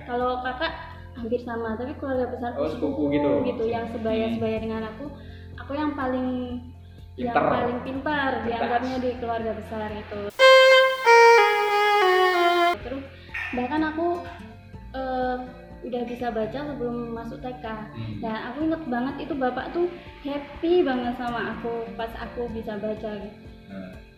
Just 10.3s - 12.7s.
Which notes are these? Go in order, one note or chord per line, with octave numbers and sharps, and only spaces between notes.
C5
A#4
G#4
G#4
F#4
F4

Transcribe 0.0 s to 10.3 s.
Kalau kakak hampir sama tapi keluarga besar Oh, sepupu gitu. gitu yang sebaya sebaya dengan aku. Aku yang paling yang Pinter. paling pintar. dianggapnya di keluarga besar itu.